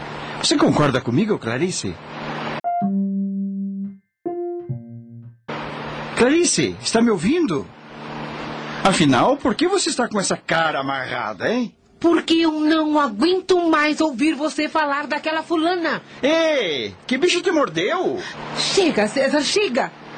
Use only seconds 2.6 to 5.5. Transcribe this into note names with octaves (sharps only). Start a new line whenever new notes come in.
F5
G3
F4
A#2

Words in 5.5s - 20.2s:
Clarice, está me ouvindo? Afinal, por que você está com essa cara amarrada, hein? Porque eu não aguento mais ouvir você falar daquela fulana. Ei, que bicho te mordeu? Chega, César, chega.